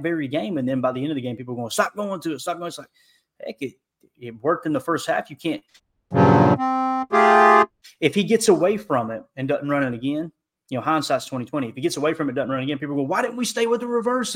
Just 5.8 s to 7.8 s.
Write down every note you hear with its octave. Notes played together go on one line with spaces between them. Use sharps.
G2 A#2 C#3 F3 F#3
C4
A3 F4 G4 G#4